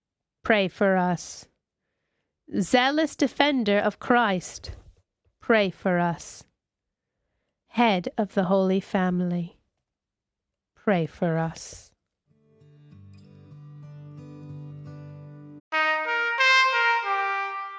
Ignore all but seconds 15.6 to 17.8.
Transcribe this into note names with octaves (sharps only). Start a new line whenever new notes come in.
D#4
A#4
C5
A#4
G4